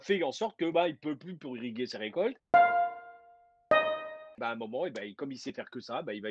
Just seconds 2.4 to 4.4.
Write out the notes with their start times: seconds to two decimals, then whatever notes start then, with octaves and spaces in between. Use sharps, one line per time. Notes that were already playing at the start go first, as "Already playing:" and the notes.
2.54 F5
3.71 D#5